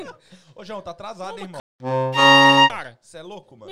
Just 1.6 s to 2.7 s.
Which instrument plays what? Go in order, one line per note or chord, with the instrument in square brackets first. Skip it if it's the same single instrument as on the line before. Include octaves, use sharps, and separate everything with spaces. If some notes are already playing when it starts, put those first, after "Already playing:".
[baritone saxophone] C3
[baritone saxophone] C#3 [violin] A#5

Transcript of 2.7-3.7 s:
cara, Você é louco, mano?